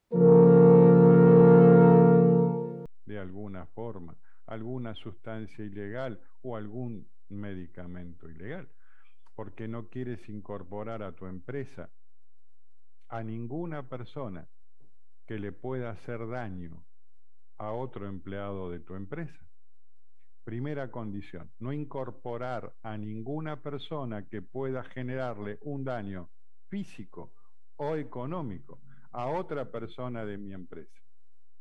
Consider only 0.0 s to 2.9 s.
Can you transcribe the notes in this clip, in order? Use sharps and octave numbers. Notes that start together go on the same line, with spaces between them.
C#3 F3 A#3 A4 A#4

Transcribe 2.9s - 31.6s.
de alguna forma alguna sustancia ilegal o algún medicamento ilegal, porque no quieres incorporar a tu empresa a ninguna persona que le pueda hacer daño a otro empleado de tu empresa. Primera condición, no incorporar a ninguna persona que pueda generarle un daño físico o económico a otra persona de mi empresa.